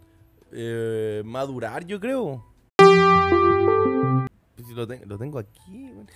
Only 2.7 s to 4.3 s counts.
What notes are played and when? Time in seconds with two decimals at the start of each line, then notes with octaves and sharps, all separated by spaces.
2.79 F3 G4
2.97 F2
3.15 F2
3.32 F4
3.50 G2
3.68 A4
3.85 C4
4.03 C3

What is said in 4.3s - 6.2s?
Pues si lo, ten- lo tengo aquí.